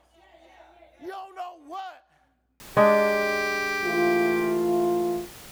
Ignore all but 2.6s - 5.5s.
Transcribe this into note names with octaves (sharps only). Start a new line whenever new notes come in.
G#3 D4 G4
E3 A3 F4